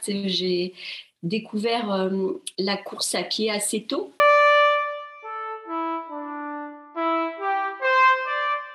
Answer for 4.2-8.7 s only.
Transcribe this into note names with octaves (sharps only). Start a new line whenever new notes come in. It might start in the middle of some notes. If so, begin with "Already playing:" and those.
Already playing: D5
A4
E4
D4
E4
G4
C5
D5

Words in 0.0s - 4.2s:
J'ai découvert euh, la course à pied assez tôt.